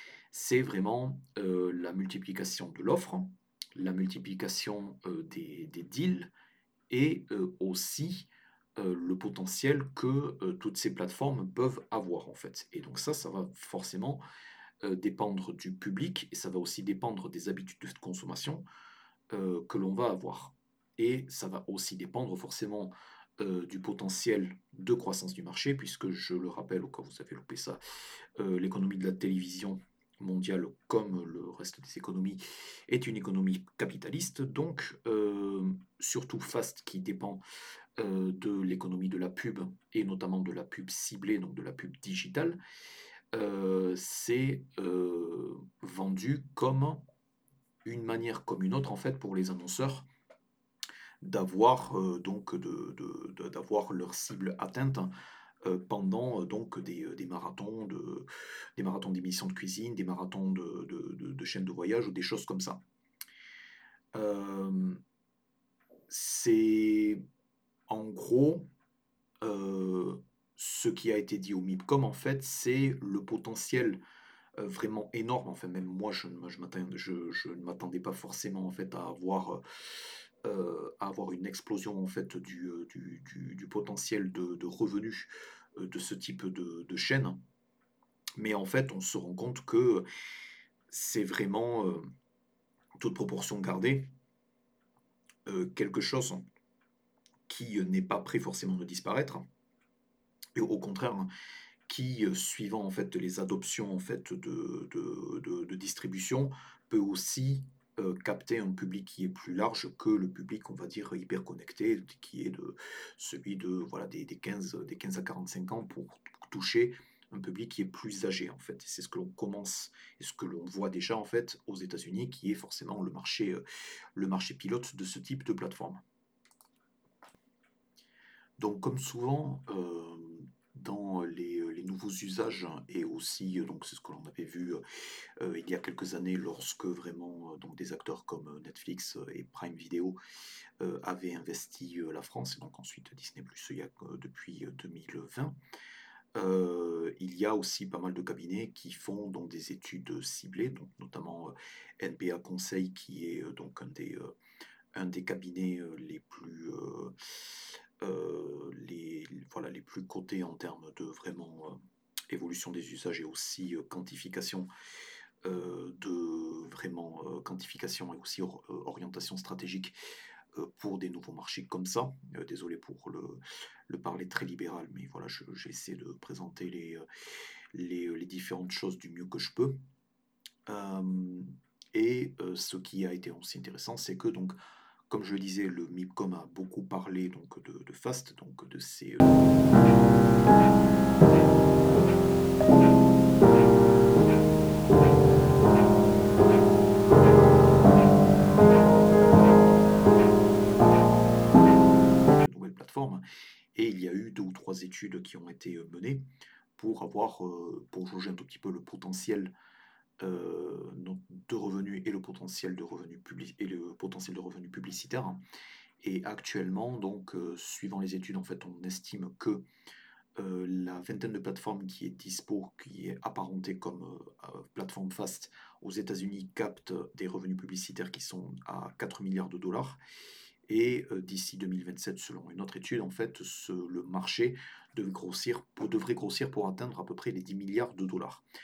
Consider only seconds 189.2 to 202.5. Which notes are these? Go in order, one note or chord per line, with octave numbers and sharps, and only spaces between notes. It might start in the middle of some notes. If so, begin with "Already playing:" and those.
Already playing: G1 F2 C3 D#3 G#3 G5
C2 A#2 G3
C2 C3 F3 G#3 G#5
G1 F2 C3 D#3 G3
F2 C3 G3
D#5
C2 C3 F3 G#3 D5
C2 A#2 G3 A#4
D#2 D#3 G#3
F1 D#2 D3 G3
A#1 G#2 G3
A#1 G#2 G3 G#4
F1 D#2 D#3 G#3 G4
G#4
G4
G#1 G2 D3
G#1 G#2 F3 G#3 G#4
A#4
G#4
A#4
G#4
A#4
G#4
A#4
G#1 G#2 F3 G#4
A#4
G#4
A#1 G#2 G3 G#4
A#1 A#2 F3 G#3
C2 C3 F3 G#3
D3 G3 G4